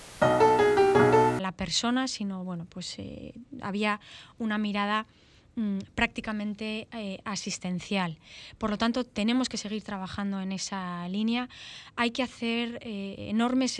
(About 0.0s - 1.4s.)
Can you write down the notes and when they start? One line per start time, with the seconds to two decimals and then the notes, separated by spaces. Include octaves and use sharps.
0.22 B1 B2 D#5
0.40 A4
0.59 G#4
0.77 G4
0.95 B1 B2 G#4
1.13 A4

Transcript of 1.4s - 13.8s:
la persona, sino bueno, pues había una mirada Mm, prácticamente eh, asistencial. Por lo tanto, tenemos que seguir trabajando en esa línea. Hay que hacer eh, enormes